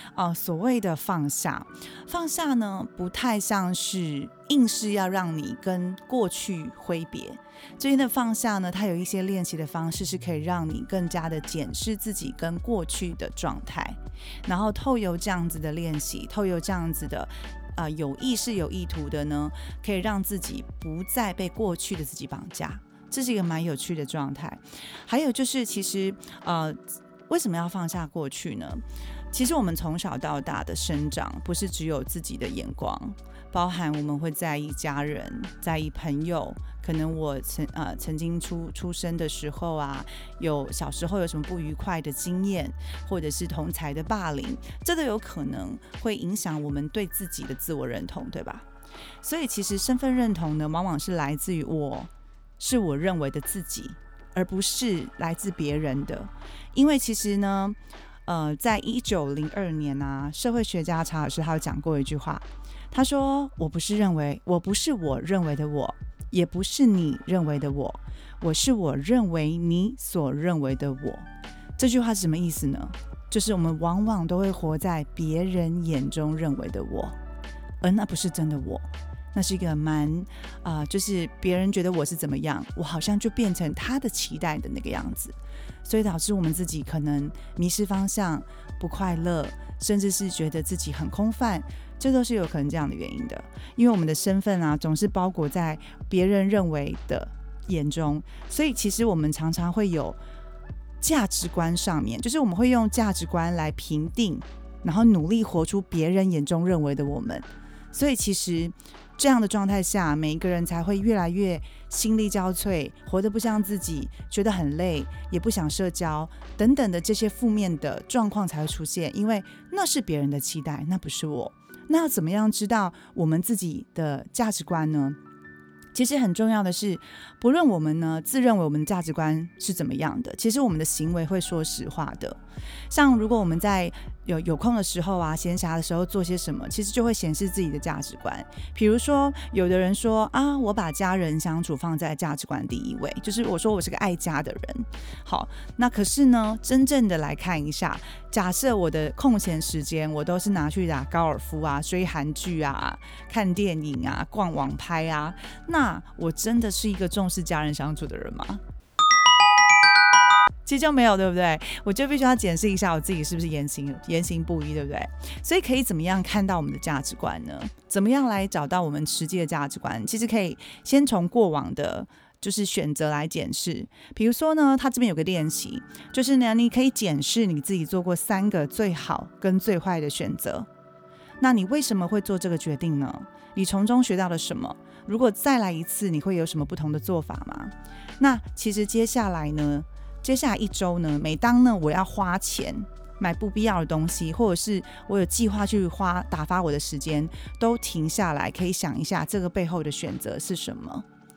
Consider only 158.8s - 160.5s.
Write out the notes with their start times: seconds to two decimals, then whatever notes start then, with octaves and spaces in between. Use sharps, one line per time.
158.99 D#6
159.11 B6
159.26 B5
159.40 G#5
159.58 B6
159.70 D7
159.83 G6
159.95 F#6
160.13 B5
160.30 D#6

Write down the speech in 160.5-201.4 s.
其实就没有，对不对？我就必须要检视一下我自己是不是言行言行不一，对不对？所以可以怎么样看到我们的价值观呢？怎么样来找到我们实际的价值观？其实可以先从过往的，就是选择来检视。比如说呢，他这边有个练习，就是呢，你可以检视你自己做过三个最好跟最坏的选择。那你为什么会做这个决定呢？你从中学到了什么？如果再来一次，你会有什么不同的做法吗？那其实接下来呢？接下来一周呢，每当呢我要花钱买不必要的东西，或者是我有计划去花打发我的时间，都停下来，可以想一下这个背后的选择是什么。